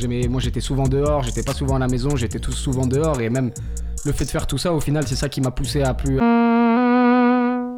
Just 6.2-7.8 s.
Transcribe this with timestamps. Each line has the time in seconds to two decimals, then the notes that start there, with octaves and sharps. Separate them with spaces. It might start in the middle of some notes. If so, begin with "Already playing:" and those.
Already playing: A#3
6.77 B3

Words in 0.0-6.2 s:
moi j'étais souvent dehors, j'étais pas souvent à la maison, j'étais tout souvent dehors et même le fait de faire tout ça, au final, c'est ça qui m'a poussé à plus